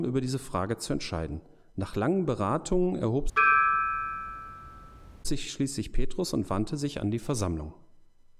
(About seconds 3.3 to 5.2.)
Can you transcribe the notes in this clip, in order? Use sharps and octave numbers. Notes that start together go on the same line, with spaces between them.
D6 E6 G6 G#6 D7 D#7